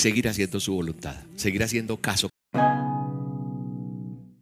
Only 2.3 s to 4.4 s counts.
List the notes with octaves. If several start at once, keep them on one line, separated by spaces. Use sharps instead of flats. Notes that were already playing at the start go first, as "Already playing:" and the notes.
B1 C#3 B3 D#5 G#5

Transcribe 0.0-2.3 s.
seguir haciendo su voluntad, seguir haciendo caso,